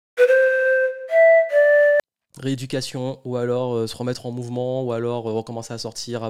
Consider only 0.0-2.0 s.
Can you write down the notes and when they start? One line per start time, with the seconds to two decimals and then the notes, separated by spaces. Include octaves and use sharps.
0.18 B4
0.28 C5
1.10 E5
1.51 D5